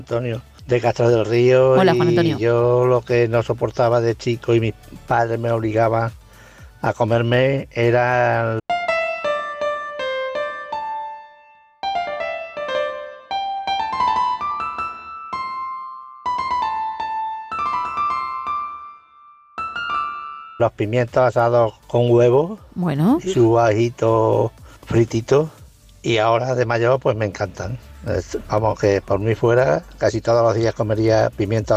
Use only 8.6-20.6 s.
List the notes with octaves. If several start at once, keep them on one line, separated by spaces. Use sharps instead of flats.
F5
E5
D5
D5
C5
D5
A5
G5
F5
D5
E5
D5
C5
D5
G5
G5
A5
C6
B5
A5
B5
D6
E6
E6
C6
B5
C6
B5
A5
A5
E6
D6
C6
B5
E6
D6
C6
D6
E6
F6
D6
E6